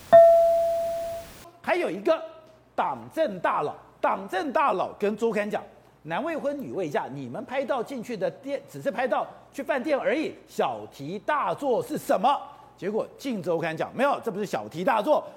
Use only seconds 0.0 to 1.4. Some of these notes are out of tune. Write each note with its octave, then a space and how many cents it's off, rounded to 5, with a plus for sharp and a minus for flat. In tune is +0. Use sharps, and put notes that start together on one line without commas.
E5 +30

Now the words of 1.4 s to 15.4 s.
还有一个党政大佬，党政大佬跟周刊讲。男未婚女未嫁，你们拍到进去的店只是拍到去饭店而已，小题大做是什么？结果《镜周刊》讲没有，这不是小题大做。